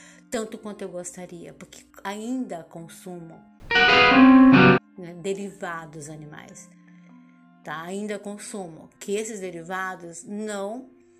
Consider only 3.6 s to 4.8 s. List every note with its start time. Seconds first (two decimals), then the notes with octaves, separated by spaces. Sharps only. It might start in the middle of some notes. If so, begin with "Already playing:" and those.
3.71 A#4 F#5
3.88 G#4 B4 F5 F#5
4.11 C4 C#4
4.52 C#3 F#3 G3 B3